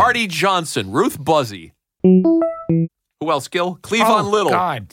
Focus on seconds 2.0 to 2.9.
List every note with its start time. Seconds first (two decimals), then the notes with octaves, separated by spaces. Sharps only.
2.04 F#3
2.25 E4
2.42 E5
2.69 E3